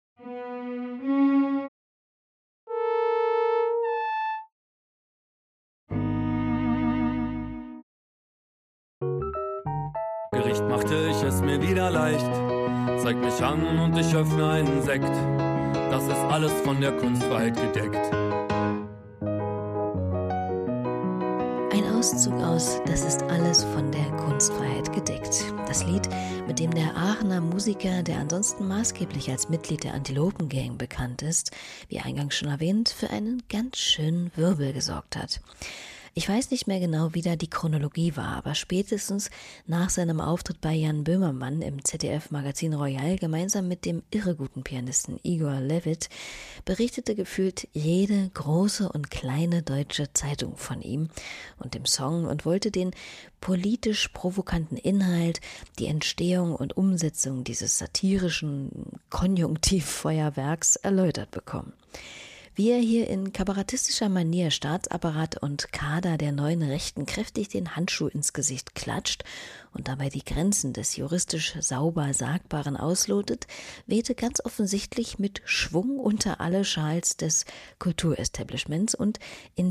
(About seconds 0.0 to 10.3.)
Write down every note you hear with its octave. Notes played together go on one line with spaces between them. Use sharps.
B3
C#4
A4 A#4
A5
G#1 B3 D#4
C#3 F#4 A#4
D2 G4 E6
G4 D#5 E6
G#1 D3 G5 A#5
E5 A5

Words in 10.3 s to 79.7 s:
Gericht machte ich es mir wieder leicht. Zeig mich an und ich öffne einen Sekt, das ist alles von der Kunstfreiheit gedeckt. Auszug aus Das ist alles von der Kunstfreiheit gedeckt. Das Lied, mit dem der Aachener Musiker, der ansonsten maßgeblich als Mitglied der Antilopen Gang bekannt ist, wie eingangs schon erwähnt, für einen ganz schönen Wirbel gesorgt hat. Ich weiß nicht mehr genau, wie da die Chronologie war, aber spätestens nach seinem Auftritt bei Jan Böhmermann im ZDF-Magazin Royal gemeinsam mit dem irreguten Pianisten Igor Levitt berichtete gefühlt jede große und kleine deutsche Zeitung von ihm und dem Song und wollte den politisch provokanten Inhalt, die Entstehung und Umsetzung dieses satirischen Konjunktivfeuerwerks erläutert bekommen wie er hier in kabarettistischer Manier Staatsapparat und Kader der neuen Rechten kräftig den Handschuh ins Gesicht klatscht und dabei die Grenzen des juristisch sauber Sagbaren auslotet, wehte ganz offensichtlich mit Schwung unter alle Schals des Kulturestablishments und in